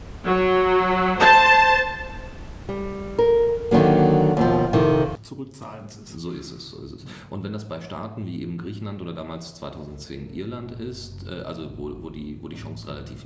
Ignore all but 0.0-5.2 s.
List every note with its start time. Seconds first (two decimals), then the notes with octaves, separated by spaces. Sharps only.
0.24 F#3
1.20 C5 A5
2.69 G3
3.19 A#4
3.71 D3 D#3 F3 F#3 A#3
4.37 D#2 B2 F3
4.73 F2 C3 D#3 E4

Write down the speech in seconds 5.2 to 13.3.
Zurückzahlens ist. So ist es, so ist es. Und wenn das bei Staaten wie eben Griechenland oder damals 2010 Irland ist, äh, also wo, wo, die, wo die Chancen relativ